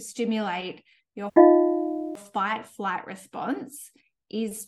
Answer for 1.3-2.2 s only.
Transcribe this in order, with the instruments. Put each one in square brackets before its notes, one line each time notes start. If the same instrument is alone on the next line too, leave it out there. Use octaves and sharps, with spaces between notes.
[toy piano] D#4 F4 D#5 F5